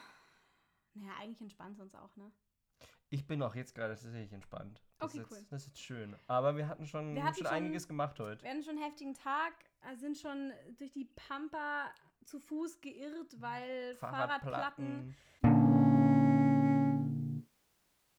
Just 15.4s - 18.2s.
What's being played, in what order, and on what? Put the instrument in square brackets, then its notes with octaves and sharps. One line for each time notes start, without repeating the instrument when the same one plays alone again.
[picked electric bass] A#2 D3 [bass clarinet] C#4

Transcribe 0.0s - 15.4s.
Naja, eigentlich entspannt es uns auch, ne? Ich bin auch jetzt gerade tatsächlich entspannt. Das Okay, ist jetzt, cool. Das ist jetzt schön. Aber wir hatten schon, Wir hatten schon schon- einiges gemacht heute. Wir hatten schon einen heftigen Tag, sind schon durch die Pampa zu Fuß geirrt, weil Fahrradplatten.